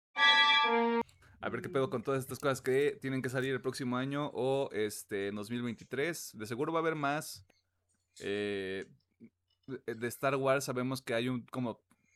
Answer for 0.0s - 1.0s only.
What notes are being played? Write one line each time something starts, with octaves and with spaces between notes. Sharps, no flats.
A5 D6 G#6 B6
A#3